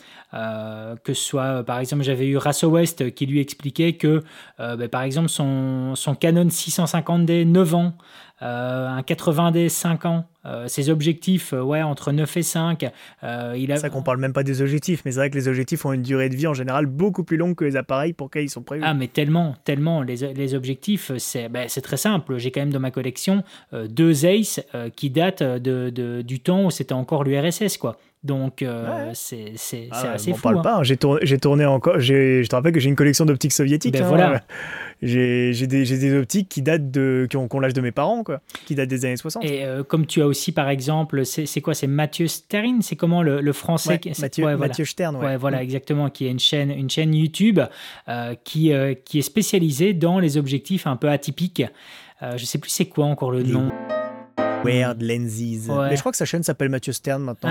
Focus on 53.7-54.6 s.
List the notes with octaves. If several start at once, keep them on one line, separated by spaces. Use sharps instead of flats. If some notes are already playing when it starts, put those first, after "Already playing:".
Already playing: A#2 A3 C4
D#5
A2 A3 C4 D#5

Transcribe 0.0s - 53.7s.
Euh, que ce soit, euh, par exemple, j'avais eu Rasso West qui lui expliquait que, euh, ben, par exemple, son, son Canon 650D 9 ans, euh, un 80D 5 ans, euh, ses objectifs, euh, ouais, entre 9 et 5. euh, il a... C'est ça qu'on parle même pas des objectifs, mais c'est vrai que les objectifs ont une durée de vie en général beaucoup plus longue que les appareils pour lesquels ils sont prévus. Ah, mais tellement, tellement. Les, les objectifs, c'est ben, très simple. J'ai quand même dans ma collection euh, deux Ace euh, qui datent de, de- du temps où c'était encore l'URSS, quoi. Donc, euh, Ouais. c'est c'est- Ah, assez fou. parle hein. pas. hein. J'ai tourné, j'ai tourné encore. Je te rappelle que j'ai une collection d'optiques soviétiques. Ben hein. voilà. J'ai j'ai des, des optiques qui datent de, qui ont, ont l'âge de mes parents, quoi, qui datent des années 60. Et euh, comme tu as aussi, par exemple, c'est quoi C'est Mathieu Sterin C'est comment le, le français Ouais, Mathieu, ouais, voilà. Mathieu Stern, ouais. Voilà, exactement, qui est une chaîne, une chaîne YouTube euh, qui, qui est spécialisée dans les objectifs un peu atypiques. Euh, je sais plus c'est quoi encore le Les nom.